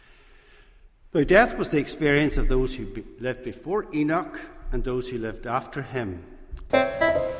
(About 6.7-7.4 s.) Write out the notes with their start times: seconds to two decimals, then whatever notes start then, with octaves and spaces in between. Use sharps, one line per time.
6.73 C4 C#5 E5
7.01 E4 D#5
7.08 E5
7.15 C5 D#5